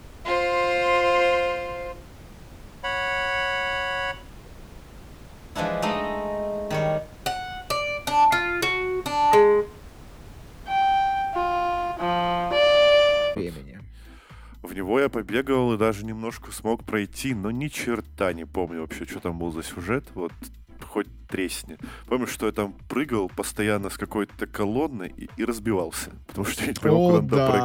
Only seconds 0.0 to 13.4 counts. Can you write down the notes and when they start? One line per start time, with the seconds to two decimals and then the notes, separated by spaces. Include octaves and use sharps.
0.25 F4 C5
2.84 C#5 F#5 B5
5.55 E3 F3 G#3 D4 E4
5.82 G#3 A3 D#4 A4 D#5
6.70 D#3 G3 C#5
7.26 F#5
7.70 D5
8.07 D4
8.32 F4
8.62 F#4
9.06 D4
9.33 G#3
10.68 G5
11.34 F4
11.99 F3
12.53 D5